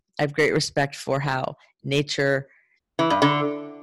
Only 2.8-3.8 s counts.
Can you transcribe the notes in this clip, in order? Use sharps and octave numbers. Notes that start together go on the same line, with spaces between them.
E3
G2
D3